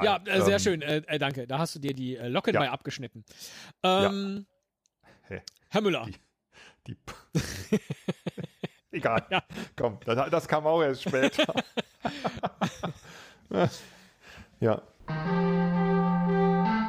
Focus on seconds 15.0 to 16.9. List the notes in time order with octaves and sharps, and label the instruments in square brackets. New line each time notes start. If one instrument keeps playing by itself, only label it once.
[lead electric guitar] D#3
[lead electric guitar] F3 [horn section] G4
[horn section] G4
G4
[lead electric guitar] A3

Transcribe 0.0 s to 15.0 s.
Ja, äh, sehr Ähm, schön. Äh, äh, danke. Da hast du dir die äh, Locken Ja. bei abgeschnitten. Ähm, Hä? Herr Müller. Die, egal. Ja. Komm, das, das kam auch erst später. ja.